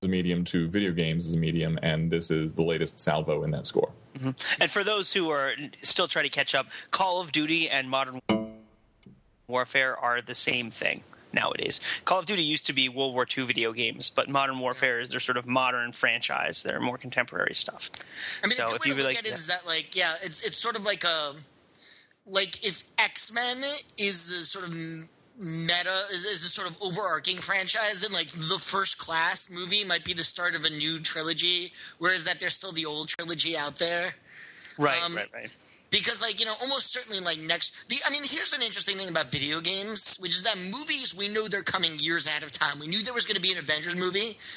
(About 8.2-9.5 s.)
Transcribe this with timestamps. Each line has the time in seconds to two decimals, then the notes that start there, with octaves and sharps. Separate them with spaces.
8.30 A2